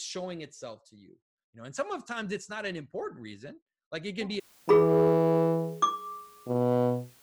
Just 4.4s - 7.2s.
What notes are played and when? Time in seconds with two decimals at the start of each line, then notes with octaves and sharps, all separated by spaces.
4.69 E3 G#4 B5
5.82 D6
6.47 B2